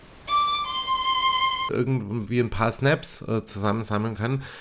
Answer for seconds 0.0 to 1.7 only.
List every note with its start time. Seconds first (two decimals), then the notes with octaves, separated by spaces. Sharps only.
0.29 D6
0.67 C6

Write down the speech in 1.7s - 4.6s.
irgendwie ein paar Snaps äh, zusammensammeln können.